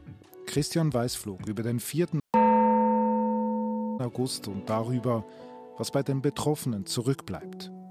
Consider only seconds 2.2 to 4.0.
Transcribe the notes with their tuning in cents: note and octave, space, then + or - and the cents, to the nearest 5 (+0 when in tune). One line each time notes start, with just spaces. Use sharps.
A3 -15 B4 +40 A#5 -40